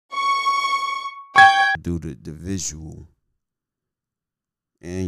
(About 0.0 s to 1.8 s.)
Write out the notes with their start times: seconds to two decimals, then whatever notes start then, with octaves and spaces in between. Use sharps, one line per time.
0.14 C#6
1.36 G5 C#6 G6 G#6